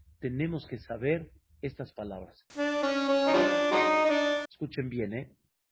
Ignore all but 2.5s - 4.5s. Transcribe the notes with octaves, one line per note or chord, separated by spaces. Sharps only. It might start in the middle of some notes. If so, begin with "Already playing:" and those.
D4
C#4
C#4
D#4
F3 G3 D4
F#3 G#3 D#4
D#4
D4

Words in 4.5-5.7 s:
Escuchen bien, ¿eh?